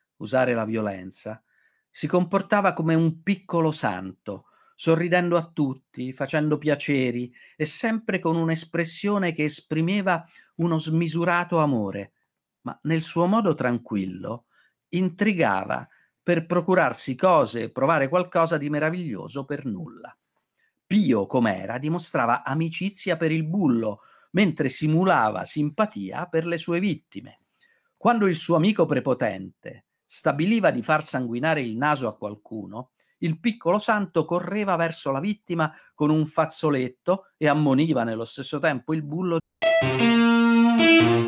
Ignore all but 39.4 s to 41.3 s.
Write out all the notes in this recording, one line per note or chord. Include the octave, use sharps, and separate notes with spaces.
E5
C3
A#3
E4
A#2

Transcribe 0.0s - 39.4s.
usare la violenza, si comportava come un piccolo santo, sorridendo a tutti, facendo piaceri e sempre con un'espressione che esprimeva uno smisurato amore, ma nel suo modo tranquillo intrigava per procurarsi cose e provare qualcosa di meraviglioso per nulla. Pio, com'era, dimostrava amicizia per il bullo, mentre simulava simpatia per le sue vittime. Quando il suo amico prepotente stabiliva di far sanguinare il naso a qualcuno, il piccolo santo correva verso la vittima con un fazzoletto e ammoniva nello stesso tempo il bullo